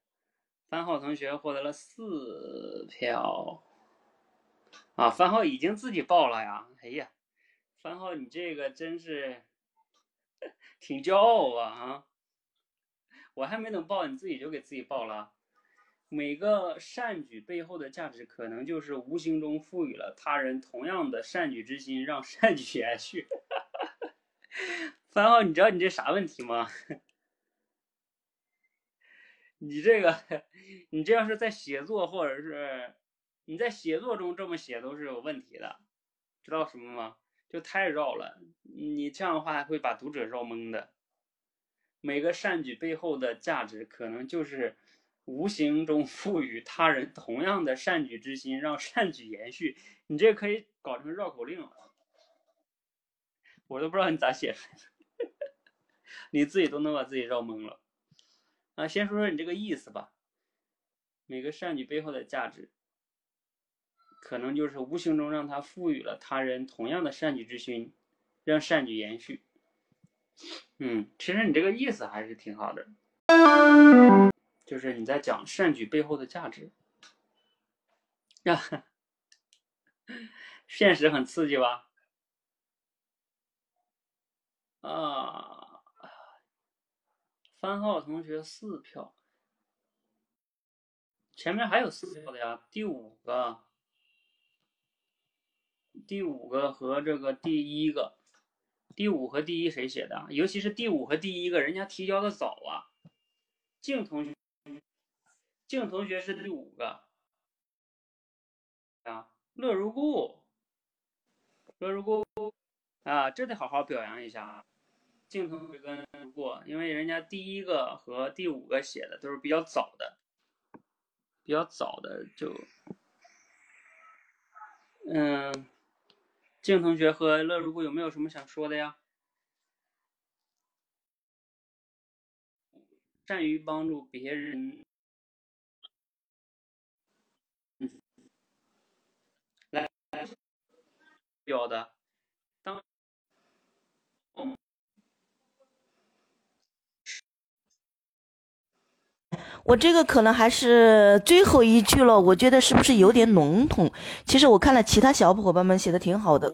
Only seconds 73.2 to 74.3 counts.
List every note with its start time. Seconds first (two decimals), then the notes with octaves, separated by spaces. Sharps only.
73.29 E4
73.45 D4
73.92 B3
74.09 G3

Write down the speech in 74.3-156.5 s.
就是你在讲善举背后的价值。呀，现实很刺激吧？啊，番号同学四票。前面还有四票的呀，第五个，第五个和这个第一个，第五和第一谁写的？尤其是第五和第一个人家提交的早啊。静同学，静同学是第五个啊。乐如故，乐如故啊，这得好好表扬一下啊。静同学跟如故，因为人家第一个和第五个写的都是比较早的。比较早的就，嗯，静同学和乐如故有没有什么想说的呀？善于帮助别人，来，有的，当，我这个可能还是最后一句了，我觉得是不是有点笼统？其实我看了其他小伙伴们写的挺好的。